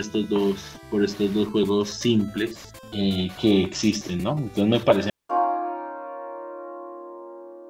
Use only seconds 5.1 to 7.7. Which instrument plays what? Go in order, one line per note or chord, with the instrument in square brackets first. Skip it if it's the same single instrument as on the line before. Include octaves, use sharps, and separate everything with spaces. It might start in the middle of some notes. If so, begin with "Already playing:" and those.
[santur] A#3 C#4 D#4 F4